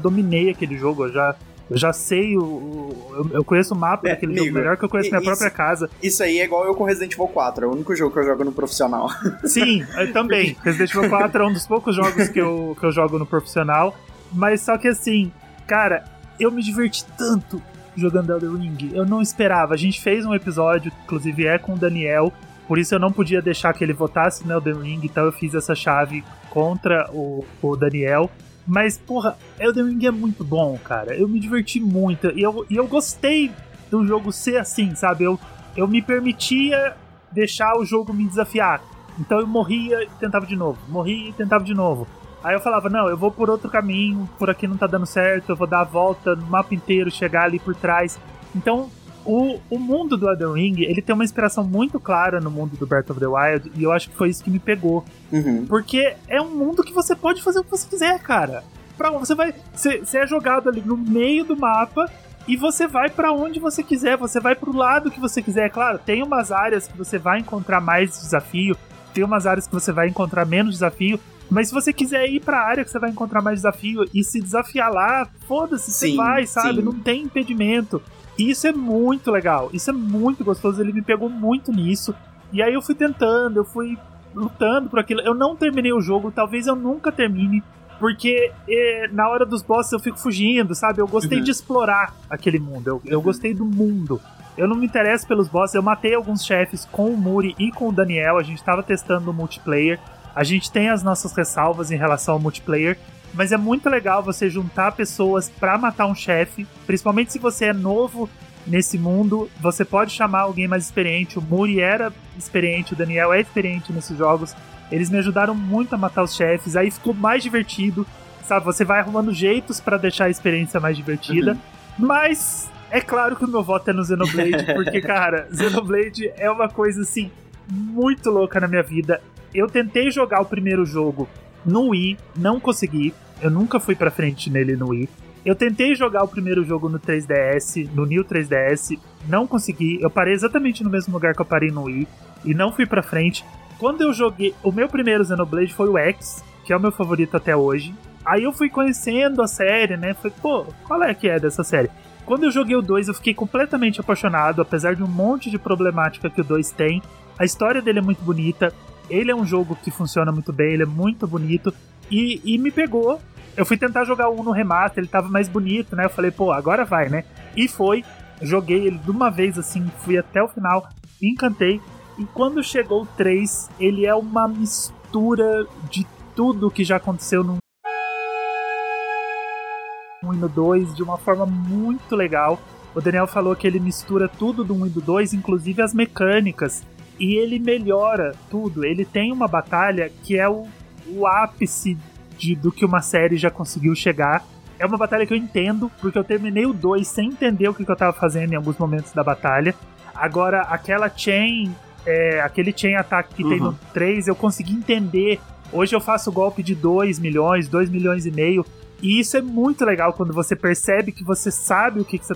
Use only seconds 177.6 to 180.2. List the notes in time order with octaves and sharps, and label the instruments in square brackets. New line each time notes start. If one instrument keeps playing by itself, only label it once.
[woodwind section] A4 F#5 G#5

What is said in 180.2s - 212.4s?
1 e no 2 de uma forma muito legal. O Daniel falou que ele mistura tudo do 1 e do 2, inclusive as mecânicas. E ele melhora tudo. Ele tem uma batalha que é o, o ápice de, do que uma série já conseguiu chegar. É uma batalha que eu entendo, porque eu terminei o 2 sem entender o que, que eu tava fazendo em alguns momentos da batalha. Agora, aquela chain, é, aquele chain ataque que tem Uhum. no 3, eu consegui entender. Hoje eu faço golpe de 2 milhões, 2 milhões e meio. E isso é muito legal quando você percebe que você sabe o que, que você